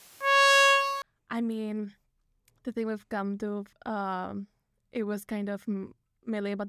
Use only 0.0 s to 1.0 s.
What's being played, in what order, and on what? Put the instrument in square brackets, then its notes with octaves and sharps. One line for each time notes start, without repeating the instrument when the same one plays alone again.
[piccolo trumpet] C#5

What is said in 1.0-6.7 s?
I mean, the thing with Kamdu, um, it was kind of mainly about